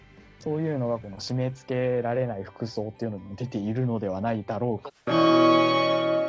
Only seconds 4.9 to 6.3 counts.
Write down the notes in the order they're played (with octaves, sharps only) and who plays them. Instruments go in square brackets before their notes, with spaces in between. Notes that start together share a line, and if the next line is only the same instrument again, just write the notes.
[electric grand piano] B2 E3 [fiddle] C#4 C#6 [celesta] E4 D5 [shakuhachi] D#5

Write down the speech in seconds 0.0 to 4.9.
そういうのがこの締め付けられない服装っていうのに出ているのではないだろうか。